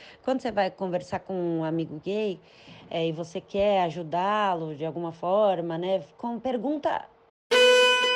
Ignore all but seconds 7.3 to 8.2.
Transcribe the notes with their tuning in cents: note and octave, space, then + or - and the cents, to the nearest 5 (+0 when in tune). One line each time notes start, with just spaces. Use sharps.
B4 +20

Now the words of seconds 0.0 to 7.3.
quando você vai conversar com um amigo gay é, e você quer ajudá-lo de alguma forma, né? Com, pergunta